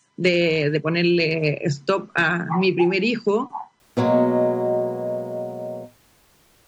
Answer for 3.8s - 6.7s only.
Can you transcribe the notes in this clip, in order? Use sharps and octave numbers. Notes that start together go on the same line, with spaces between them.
B2 F#3 G#3 A#3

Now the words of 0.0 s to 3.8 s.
de, ponerle stop a mi primer hijo,